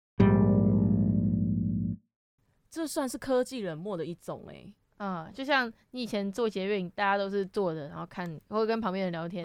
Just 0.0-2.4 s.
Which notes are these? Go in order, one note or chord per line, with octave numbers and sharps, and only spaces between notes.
A#1 G#2 G3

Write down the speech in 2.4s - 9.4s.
这算是科技冷漠的一种哎、欸。嗯，就像你以前做捷运，大家都是坐着，然后看或者跟旁边人聊天。